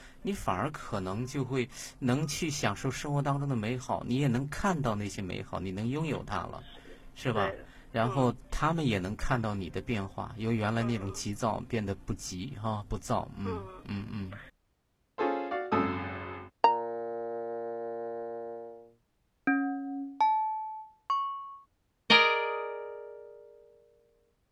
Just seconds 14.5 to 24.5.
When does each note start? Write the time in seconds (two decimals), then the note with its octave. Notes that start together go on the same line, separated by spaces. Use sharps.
15.18 C#4 F4 G#4 A4 C5
15.51 F#4 D5 F5
15.72 G#1 F#2 C#3 A4 D#6 E6
16.64 A#2 A#5
19.47 C#4
20.21 A5
21.10 C#6
22.10 G#4 A#4 D5 D#5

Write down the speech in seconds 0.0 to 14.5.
你反而可能就会能去享受生活当中的美好，你也能看到那些美好，你能拥有它了，是。吧？然后他们也能看到你的变化，由原来那种急躁变得不急哈，不躁，嗯嗯。嗯